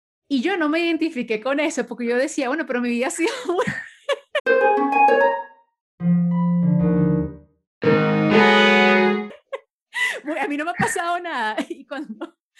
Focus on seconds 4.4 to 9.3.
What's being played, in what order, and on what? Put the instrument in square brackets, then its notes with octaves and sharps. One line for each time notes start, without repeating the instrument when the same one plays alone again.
[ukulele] C5
G#4
C#4
G#5
C#5
A#5
[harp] F3
B5
D3
D#2
G3
[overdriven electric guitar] G#2 [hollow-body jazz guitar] D#3 C4 A#4 [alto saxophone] D#4
[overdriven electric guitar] F#3 F#4 [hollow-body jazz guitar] G#3 A4 E5 [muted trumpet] B3 [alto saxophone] G#4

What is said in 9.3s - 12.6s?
a mí no me ha pasado nada. Y cuando